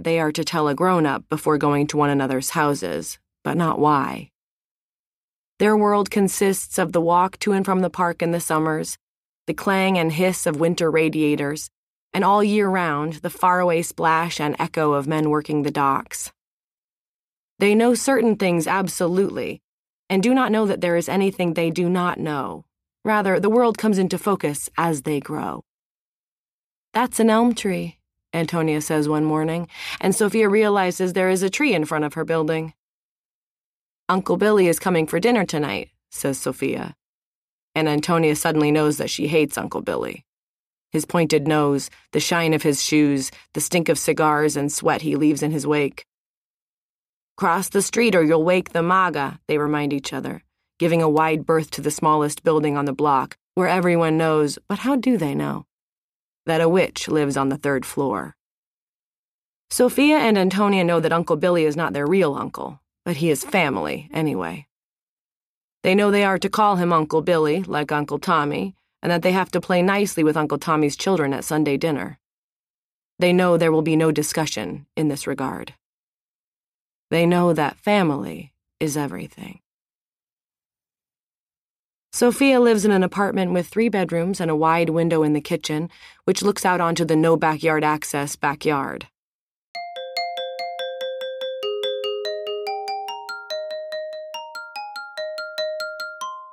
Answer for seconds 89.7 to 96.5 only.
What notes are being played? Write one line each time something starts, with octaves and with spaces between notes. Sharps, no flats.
F5
C5
F5
C5
F5
C5
C5
C5
C5
G#4
C5
G#4
D#5
G#4
G5
G5
A#5
F6
D#5
D#5
D#5
D#5
A#5
F6
G#5
F6
D#5
F6
D#5
F6
F6
C6